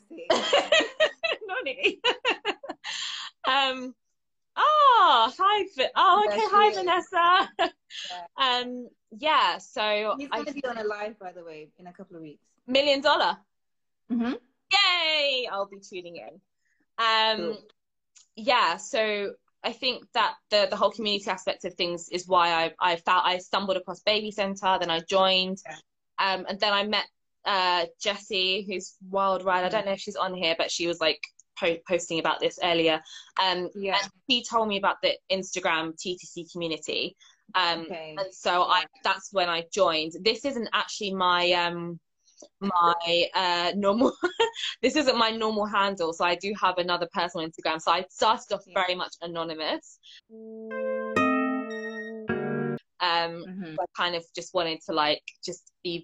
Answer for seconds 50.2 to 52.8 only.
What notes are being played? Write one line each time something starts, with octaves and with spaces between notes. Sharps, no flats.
A3
C5
C4 A4 D#5
A#6
D3 G3 G#3 A#3 F#4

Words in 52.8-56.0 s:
Um, mm-hmm. I kind of just wanted to like just be